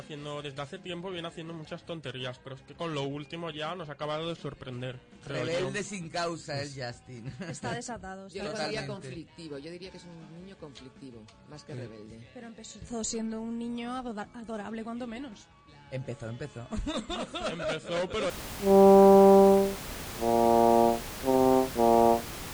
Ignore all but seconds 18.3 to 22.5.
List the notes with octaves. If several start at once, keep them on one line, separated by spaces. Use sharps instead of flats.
G3
A#2
C3
A#2